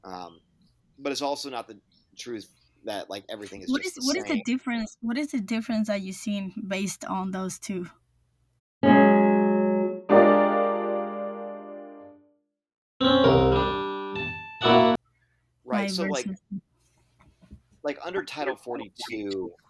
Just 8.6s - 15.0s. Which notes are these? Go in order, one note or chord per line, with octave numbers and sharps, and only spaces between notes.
F#3 G#3 C#4
G#3 D4 F4 G4 A#4 D5
C4 C#4
C2 A#4
G3 D4
A5
A#3 E4 F#4 D5 F#5 A5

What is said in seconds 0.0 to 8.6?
Um, but it's also not the truth that like everything is. What is what same. is the difference? What is the difference that you've seen based on those two?